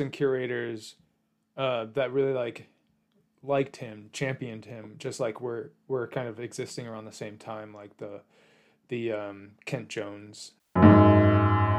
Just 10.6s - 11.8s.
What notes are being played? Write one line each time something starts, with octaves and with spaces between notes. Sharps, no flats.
F#2
G#2
F#2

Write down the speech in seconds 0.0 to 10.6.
and curators uh, that really like liked him, championed him, just like we're we're kind of existing around the same time, like the the um, Kent Jones